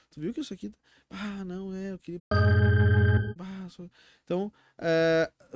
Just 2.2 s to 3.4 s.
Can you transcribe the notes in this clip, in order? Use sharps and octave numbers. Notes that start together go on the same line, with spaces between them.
F#2 A2 G#3 G#4 G6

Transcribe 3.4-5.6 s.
Ah, só... Então, é,